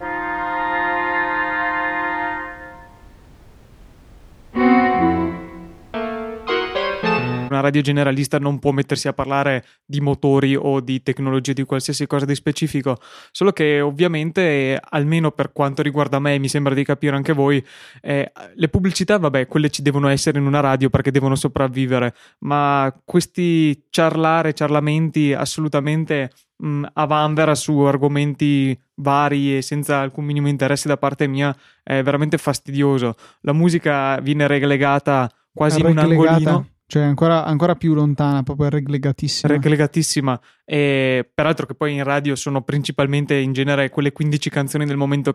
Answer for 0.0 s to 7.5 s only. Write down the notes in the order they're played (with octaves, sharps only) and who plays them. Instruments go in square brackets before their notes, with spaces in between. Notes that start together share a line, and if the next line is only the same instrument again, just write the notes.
[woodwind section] F3 D#4 F4
[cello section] B3 C4 F#4
F2 E4
[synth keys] A3 A#3
E4 F#4 A#4 F#5 C6 D#6
G3 C5 C#5 C6 D#7
F3 A3 G#4 A5 D#6 E7
B2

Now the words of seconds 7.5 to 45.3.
una radio generalista non può mettersi a parlare di motori o di tecnologie di qualsiasi cosa di specifico, solo che ovviamente almeno per quanto riguarda me, mi sembra di capire anche voi, eh, le pubblicità vabbè, quelle ci devono essere in una radio perché devono sopravvivere, ma questi ciarlare, ciarlamenti assolutamente mh, a vanvera su argomenti vari e senza alcun minimo interesse da parte mia è veramente fastidioso. La musica viene relegata quasi in un angolino. Cioè, ancora, ancora più lontana, proprio reglegatissima. Reglegatissima. E peraltro, che poi in radio sono principalmente in genere quelle 15 canzoni del momento